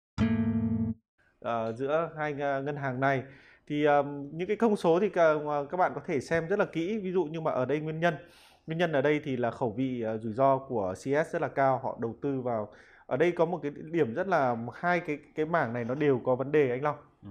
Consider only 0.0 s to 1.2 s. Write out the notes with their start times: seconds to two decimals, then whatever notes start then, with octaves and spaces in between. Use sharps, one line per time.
0.18 E1 G#2 A3 A#3